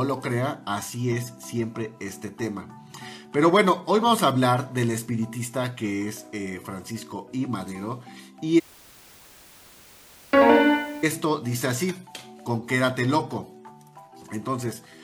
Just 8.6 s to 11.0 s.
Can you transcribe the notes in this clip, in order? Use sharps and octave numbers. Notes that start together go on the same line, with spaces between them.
C#4
A#3
D4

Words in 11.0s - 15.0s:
esto dice así, con Quédate loco. Entonces,